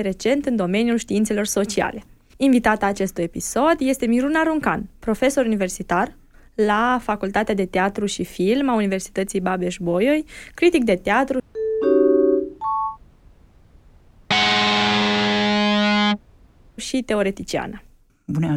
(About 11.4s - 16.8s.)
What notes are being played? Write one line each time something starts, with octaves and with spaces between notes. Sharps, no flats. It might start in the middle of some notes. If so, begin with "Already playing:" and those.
A4
C#4 D#4 F#4 G4 C#5
A5 C#6
G#3 F#5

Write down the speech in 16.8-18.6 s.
și teoreticiană. Bună